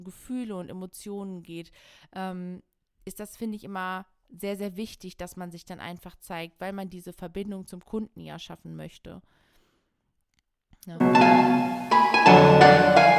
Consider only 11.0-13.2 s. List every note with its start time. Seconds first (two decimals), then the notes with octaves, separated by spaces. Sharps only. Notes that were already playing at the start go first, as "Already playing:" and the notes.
Already playing: C#2 B2 F#3
11.15 A5
11.21 F5 G#5
11.91 G#5 B5
12.14 G#5
12.26 F2 D3 F#3 F#5 A5
12.61 D5 F#5
12.96 F5 G#5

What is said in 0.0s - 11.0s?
Gefühle und Emotionen geht, ähm, ist das, finde ich, immer sehr, sehr wichtig, dass man sich dann einfach zeigt, weil man diese Verbindung zum Kunden ja schaffen möchte. Ja,